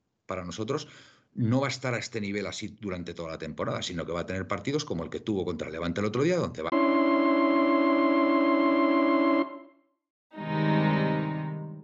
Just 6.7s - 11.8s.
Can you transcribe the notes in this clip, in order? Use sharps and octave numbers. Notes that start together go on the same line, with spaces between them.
C#4 D4 E4 C6
G2 C3 D#3 G3 G#3 D#4